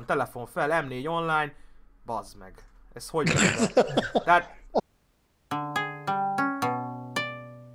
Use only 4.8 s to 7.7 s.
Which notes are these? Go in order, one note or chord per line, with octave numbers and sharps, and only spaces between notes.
D3
G#4
G3
C#4
B2
D5